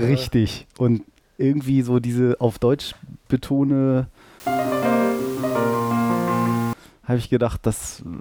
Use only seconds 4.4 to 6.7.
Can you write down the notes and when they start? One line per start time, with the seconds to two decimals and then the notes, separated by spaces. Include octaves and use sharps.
4.46 C3 F5
4.59 D#5
4.65 C3
4.72 D5
4.82 A#3 C5 D#5
5.00 G3
5.19 C3
5.37 C3
5.43 D#5
5.55 A#2 A#4 D5
5.73 A#2
5.91 A#3
6.09 F3
6.28 A#2
6.46 A#2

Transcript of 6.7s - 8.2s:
habe ich gedacht, das